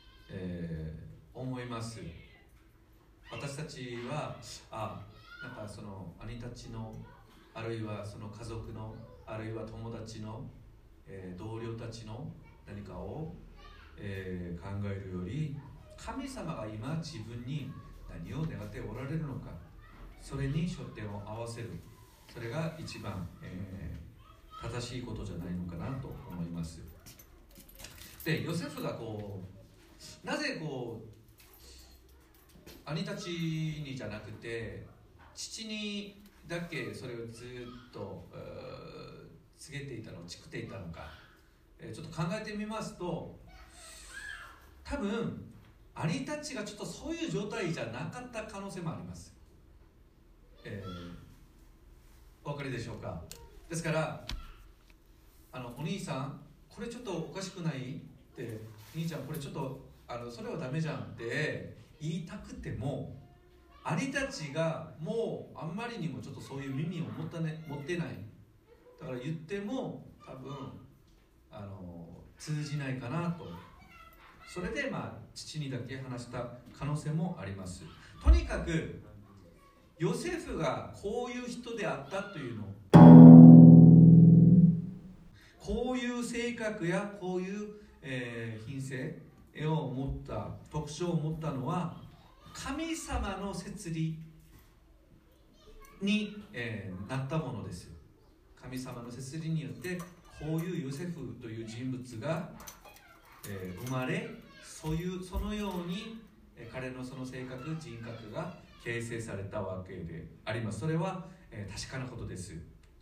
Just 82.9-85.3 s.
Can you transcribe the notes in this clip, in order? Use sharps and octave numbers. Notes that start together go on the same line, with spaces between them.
B1 E2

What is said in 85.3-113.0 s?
こういう性格やこういう、えー品性絵を持った特徴を持ったのは神様の摂理に、えーなったものです神様の摂理によってこういうヨセフという人物が、えー生まれそういうそのように、えー彼のその性格人格が形成されたわけであります。それは、え確かなことです。